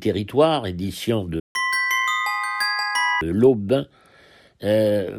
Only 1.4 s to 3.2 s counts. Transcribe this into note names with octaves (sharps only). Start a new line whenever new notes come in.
C6 B6
G6 B6
C6 C7
D#6
G#5
G6
G#5 G#6
G#5
B5 B6